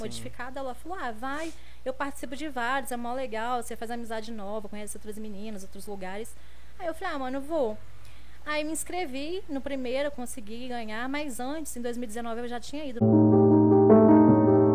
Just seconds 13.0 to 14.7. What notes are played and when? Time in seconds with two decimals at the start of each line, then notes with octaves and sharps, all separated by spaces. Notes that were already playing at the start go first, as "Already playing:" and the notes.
Already playing: A2 G4
13.12 D#4
13.32 G4
13.51 D#4
13.71 G4
13.90 A3
14.08 D#4
14.28 A2
14.47 G4